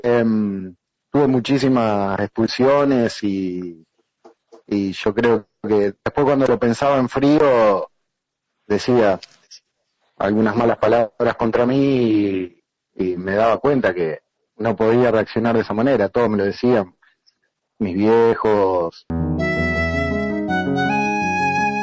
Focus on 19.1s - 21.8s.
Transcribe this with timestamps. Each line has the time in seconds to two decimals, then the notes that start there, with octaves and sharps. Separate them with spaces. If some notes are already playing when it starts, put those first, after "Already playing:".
Already playing: E2
19.20 D#3
19.38 F#3 E5
19.56 E2
19.75 E2
19.93 C#3
20.11 G#3
20.30 D#4
20.48 F#2 F#5
20.66 C#3
20.75 F#5
20.85 G#3 G#5
21.03 D#4
21.21 F#2
21.39 C#3
21.58 G#3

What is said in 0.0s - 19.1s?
em, tuve muchísimas expulsiones y, y yo creo que después cuando lo pensaba en frío decía algunas malas palabras contra mí y, y me daba cuenta que no podía reaccionar de esa manera. Todos me lo decían. Mis viejos